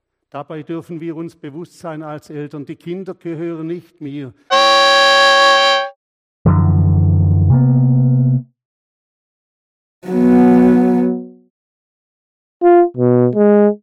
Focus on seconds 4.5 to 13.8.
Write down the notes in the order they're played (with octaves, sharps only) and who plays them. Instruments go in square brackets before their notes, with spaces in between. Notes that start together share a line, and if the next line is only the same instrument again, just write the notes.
[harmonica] C#5 G5
[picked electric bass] F#2 D3 E3 F3
C3 A#3 B3
[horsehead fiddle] F#3 B3
[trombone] F4
B2
G#3